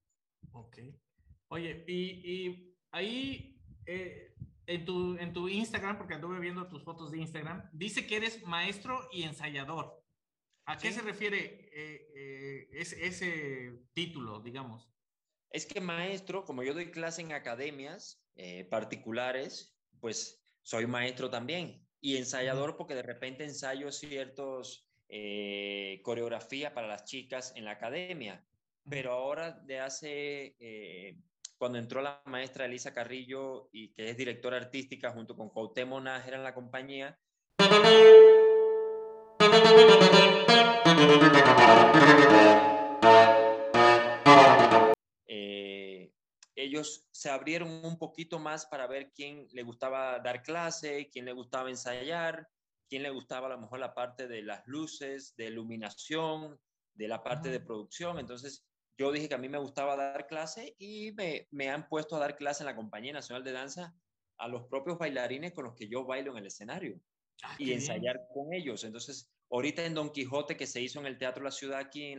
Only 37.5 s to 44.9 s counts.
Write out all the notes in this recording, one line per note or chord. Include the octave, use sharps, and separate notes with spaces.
G3
G#3
A3
G#3
A3
A3
A#3
G3
F#3
G3
A#3
E3
D3
D3
D#3
C#3
B2
A#2
A2
A#2
D#3
C#3
D3
C#3
G#2
A2
A#2
C#3
C3
B2
A#2
A2